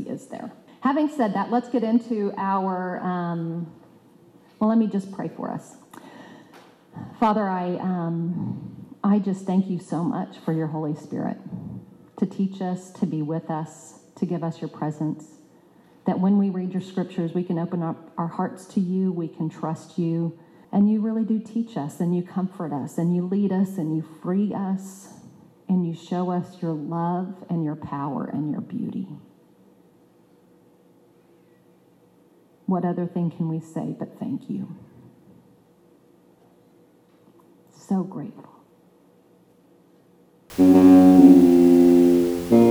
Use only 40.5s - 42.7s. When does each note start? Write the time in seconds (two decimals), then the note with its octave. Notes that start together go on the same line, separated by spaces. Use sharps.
40.59 F#2
40.74 F#2
41.18 F2
42.51 A#2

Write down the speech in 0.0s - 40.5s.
is there. Having said that, let's get into our. Um, well, let me just pray for us. Father, I. Um, I just thank you so much for your Holy Spirit to teach us, to be with us, to give us your presence. That when we read your scriptures, we can open up our hearts to you, we can trust you, and you really do teach us, and you comfort us, and you lead us, and you free us, and you show us your love and your power and your beauty. What other thing can we say but thank you? So grateful.